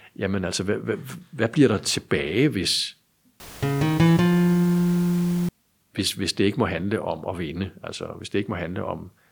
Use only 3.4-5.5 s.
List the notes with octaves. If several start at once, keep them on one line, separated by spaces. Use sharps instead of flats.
C#3
D#3
E3
F3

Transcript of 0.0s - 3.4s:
jamen altså, hvad, hvad, hvad bliver der tilbage, hvis,